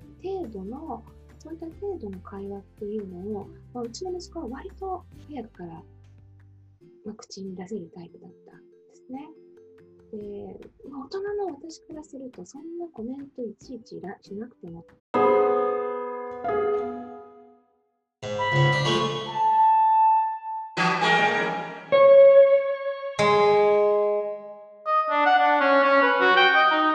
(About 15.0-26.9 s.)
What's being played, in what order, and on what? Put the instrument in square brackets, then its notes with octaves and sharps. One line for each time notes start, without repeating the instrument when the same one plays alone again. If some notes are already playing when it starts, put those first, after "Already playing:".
[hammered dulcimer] B3 [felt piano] G#4 C5
[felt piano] G#4 F5
[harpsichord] G#2
[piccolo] B5
[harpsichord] C#2 G#2
D4
[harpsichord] F3 G#3 A3 [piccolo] C#6
[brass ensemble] A5
[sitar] E3 F#4 B4
[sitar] G3 G#3 A#4 [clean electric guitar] B4 G#5
[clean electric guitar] A#2 C#3 D#5
E3 F3 C#4
[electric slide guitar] C#5
[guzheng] G#3
[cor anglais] D#5
D4
F#5
D4
C#4
C#4
B4
F#4
G5
D#5
D#4